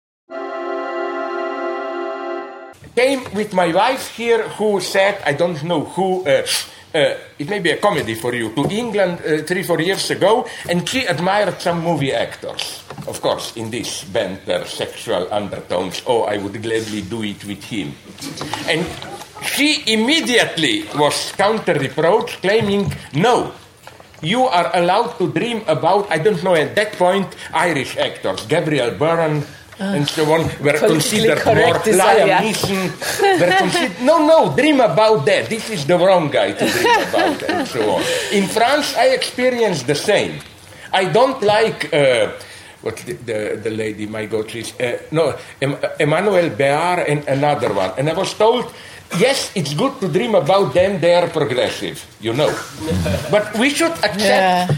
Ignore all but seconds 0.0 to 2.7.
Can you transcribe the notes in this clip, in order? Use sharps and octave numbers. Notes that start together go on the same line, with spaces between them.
C4 C#4 F4 G4 E5 F6